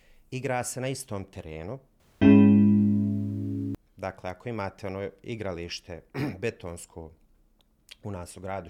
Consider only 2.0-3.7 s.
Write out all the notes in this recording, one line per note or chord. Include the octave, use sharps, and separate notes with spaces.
G#2 G#3 C#4 E4